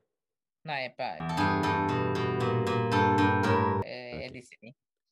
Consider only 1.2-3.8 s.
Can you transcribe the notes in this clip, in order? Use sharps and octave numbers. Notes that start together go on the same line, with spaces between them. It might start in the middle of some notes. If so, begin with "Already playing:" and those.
Already playing: E2
A4
G2 G#4
G2 A4
B2
B2
A#2
A#2
G2 A4
G2
A2 A#4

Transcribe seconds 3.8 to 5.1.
Elle, est décédée.